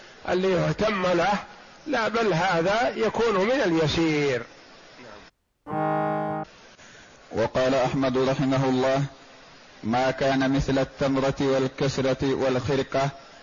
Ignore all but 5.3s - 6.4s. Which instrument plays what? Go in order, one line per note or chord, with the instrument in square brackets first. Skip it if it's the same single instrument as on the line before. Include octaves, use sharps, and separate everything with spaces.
[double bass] D#3 G#3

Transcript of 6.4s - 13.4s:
وقال أحمد رحمه الله ما كان مثل التمرة والكسرة والخرقة